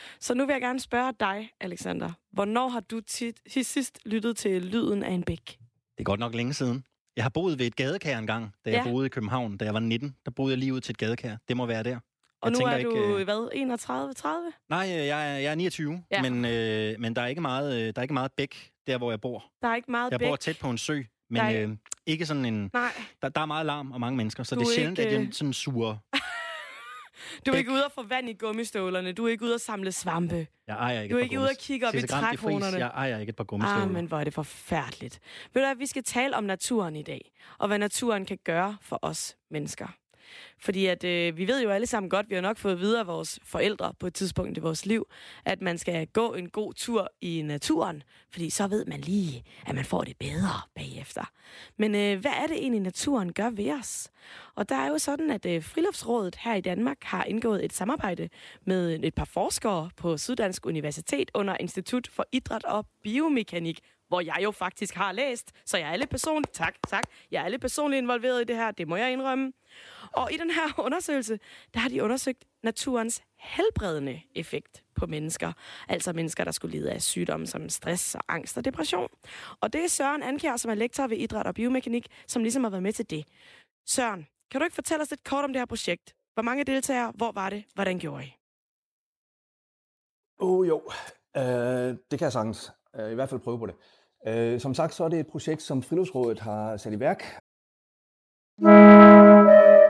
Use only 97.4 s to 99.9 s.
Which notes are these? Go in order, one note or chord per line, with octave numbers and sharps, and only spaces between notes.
G#3 E4
D5 D#5